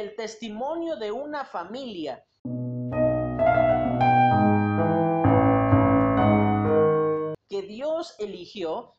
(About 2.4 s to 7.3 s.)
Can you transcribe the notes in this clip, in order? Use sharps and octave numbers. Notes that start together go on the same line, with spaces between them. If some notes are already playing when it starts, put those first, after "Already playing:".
B2
B1 D#5
B1 E5
F5
E5
F#5
B2
G5
G#2
E3
A1
A1
G#2 F#5
D#3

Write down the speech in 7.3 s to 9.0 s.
que Dios eligió